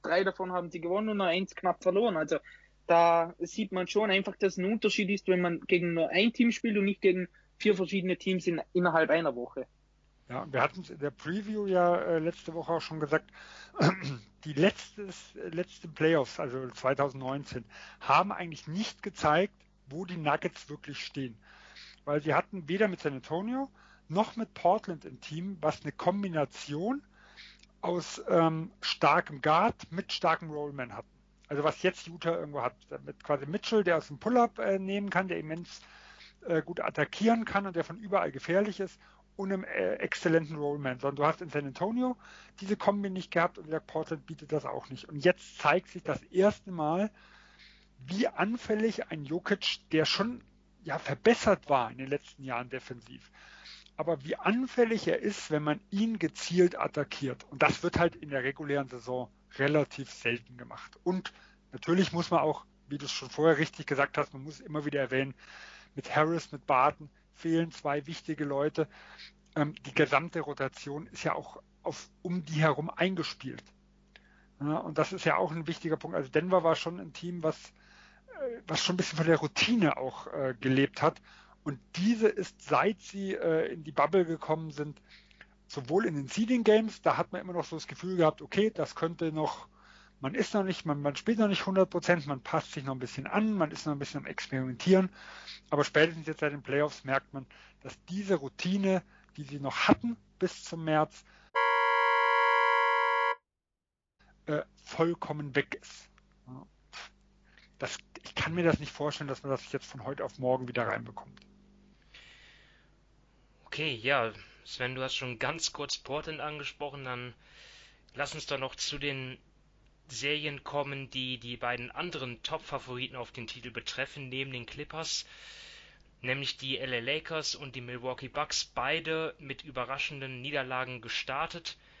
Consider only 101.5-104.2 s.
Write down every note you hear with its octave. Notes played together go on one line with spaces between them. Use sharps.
A#4 C#5 B5 C6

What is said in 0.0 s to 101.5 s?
Drei davon haben sie gewonnen und nur eins knapp verloren. Also da sieht man schon einfach, dass ein Unterschied ist, wenn man gegen nur ein Team spielt und nicht gegen vier verschiedene Teams in, innerhalb einer Woche. Ja, wir hatten es in der Preview ja äh, letzte Woche auch schon gesagt, die letztes, letzte Playoffs, also 2019, haben eigentlich nicht gezeigt, wo die Nuggets wirklich stehen. Weil sie hatten weder mit San Antonio noch mit Portland im Team, was eine Kombination aus ähm, starkem Guard mit starkem Rollman hatten. Also was jetzt Utah irgendwo hat, mit quasi Mitchell, der aus dem Pull-up äh, nehmen kann, der immens äh, gut attackieren kann und der von überall gefährlich ist und einem äh, exzellenten Rollman. Sondern du hast in San Antonio diese Kombi nicht gehabt und der Portland bietet das auch nicht. Und jetzt zeigt sich das erste Mal, wie anfällig ein Jokic, der schon ja verbessert war in den letzten Jahren defensiv, aber wie anfällig er ist, wenn man ihn gezielt attackiert. Und das wird halt in der regulären Saison relativ selten gemacht. Und natürlich muss man auch, wie du es schon vorher richtig gesagt hast, man muss immer wieder erwähnen, mit Harris, mit Barton fehlen zwei wichtige Leute. Ähm, die gesamte Rotation ist ja auch auf, um die herum eingespielt. Ja, und das ist ja auch ein wichtiger Punkt. Also Denver war schon ein Team, was was schon ein bisschen von der Routine auch äh, gelebt hat. Und diese ist, seit sie äh, in die Bubble gekommen sind, sowohl in den Seeding Games, da hat man immer noch so das Gefühl gehabt, okay, das könnte noch, man ist noch nicht, man, man spielt noch nicht 100 Prozent, man passt sich noch ein bisschen an, man ist noch ein bisschen am Experimentieren. Aber spätestens jetzt seit den Playoffs merkt man, dass diese Routine, die sie noch hatten bis zum März,